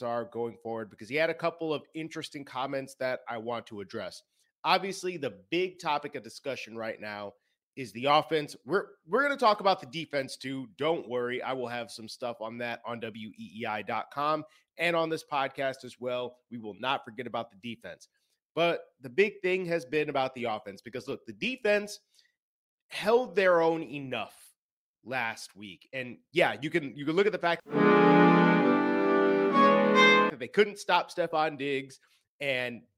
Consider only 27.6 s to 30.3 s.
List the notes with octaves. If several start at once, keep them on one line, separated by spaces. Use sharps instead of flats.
D3 F3 G#3 B3 D4
E3 G3 B3 D4
E3 G#3 B3 D4 C#5
C5